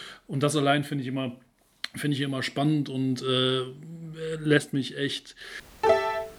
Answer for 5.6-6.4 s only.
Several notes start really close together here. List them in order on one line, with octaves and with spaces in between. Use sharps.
A4 G4 E5